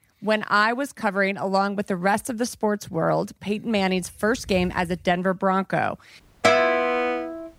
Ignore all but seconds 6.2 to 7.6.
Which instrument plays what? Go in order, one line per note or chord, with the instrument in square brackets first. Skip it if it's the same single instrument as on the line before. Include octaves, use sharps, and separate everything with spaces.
[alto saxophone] B3 [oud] E4 F4 E5